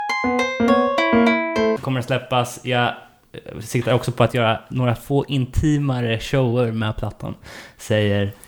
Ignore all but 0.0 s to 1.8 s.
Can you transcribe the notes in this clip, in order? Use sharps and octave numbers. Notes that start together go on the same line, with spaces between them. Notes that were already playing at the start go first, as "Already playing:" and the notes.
Already playing: G#5
C6
B3
C5
A#3
B3 C#5
E4
A#3
E4
A3 C5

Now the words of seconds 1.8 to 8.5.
kommer den släppas. Jag eh, siktar också på att göra några få intimare shower med plattan. Säger